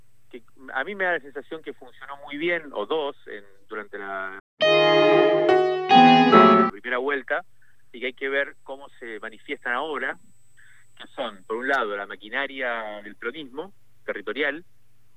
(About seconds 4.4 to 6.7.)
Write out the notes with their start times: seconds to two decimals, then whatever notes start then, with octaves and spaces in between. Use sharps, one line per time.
4.62 D#3 F4 G#4 D#5
5.49 F#4
5.91 E3 B3 C4 G#4 G5
6.32 A#1 F#3 A3 G4 E6